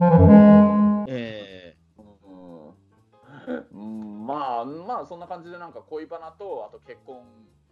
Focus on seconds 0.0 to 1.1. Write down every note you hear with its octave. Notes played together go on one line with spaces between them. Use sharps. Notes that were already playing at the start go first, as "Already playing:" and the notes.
F3
E3
F#2
G#3